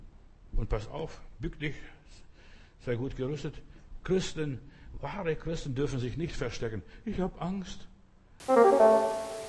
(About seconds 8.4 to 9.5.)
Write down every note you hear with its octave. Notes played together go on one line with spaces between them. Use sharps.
C4
A#3
G4
C#4
A3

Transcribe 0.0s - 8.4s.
Und pass auf, bück dich, sei gut gerüstet. Christen, wahre Christen dürfen sich nicht verstecken. Ich habe Angst.